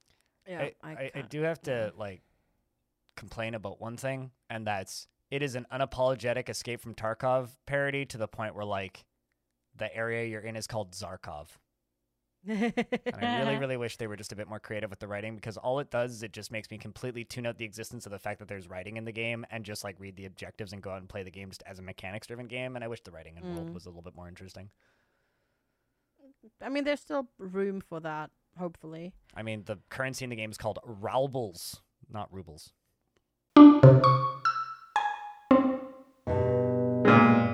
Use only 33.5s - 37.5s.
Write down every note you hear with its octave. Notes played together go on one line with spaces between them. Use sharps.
D4
C3
C#6
E6
G#5
C4
G2 B2
A#2 G#3